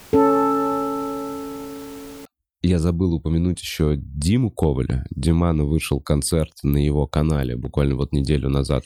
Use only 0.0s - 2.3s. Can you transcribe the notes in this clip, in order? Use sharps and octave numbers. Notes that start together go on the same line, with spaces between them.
C#4 A4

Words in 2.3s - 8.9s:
я забыл упомянуть еще Диму Коваля. Диману вышел концерт на его канале буквально вот неделю назад.